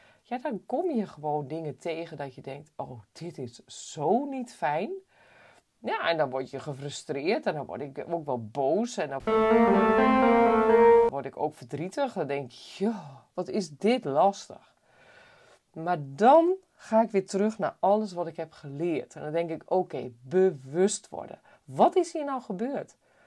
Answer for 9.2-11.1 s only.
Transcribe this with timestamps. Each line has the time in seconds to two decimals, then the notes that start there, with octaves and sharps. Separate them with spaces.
9.27 A3
9.51 A#3
9.68 G3
9.74 A3
9.98 C4
10.22 A#3
10.46 A3
10.69 A#3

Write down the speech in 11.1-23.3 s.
word ik ook verdrietig. Dan denk ik, ja, wat is dit lastig. Maar dan ga ik weer terug naar alles wat ik heb geleerd. En dan denk ik, oké, bewust worden. Wat is hier nou gebeurd?